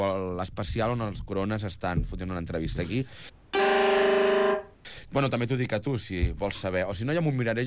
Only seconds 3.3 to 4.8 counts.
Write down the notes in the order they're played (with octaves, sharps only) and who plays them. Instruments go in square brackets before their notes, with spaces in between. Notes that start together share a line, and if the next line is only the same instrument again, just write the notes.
[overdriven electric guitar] G#3 G4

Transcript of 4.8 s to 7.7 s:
bueno, també t'ho dic a tu si vols saber o si no ja m'ho miraré